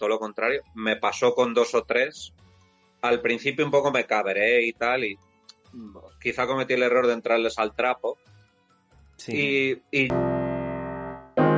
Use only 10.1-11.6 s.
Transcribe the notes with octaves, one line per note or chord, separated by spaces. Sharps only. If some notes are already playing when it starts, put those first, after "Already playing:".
Already playing: C2 C3 F3
D#3 G#3 C4 F4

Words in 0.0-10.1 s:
todo lo contrario. Me pasó con dos o tres. Al principio un poco me cabré y tal, y quizá cometí el error de entrarles al trapo. Y,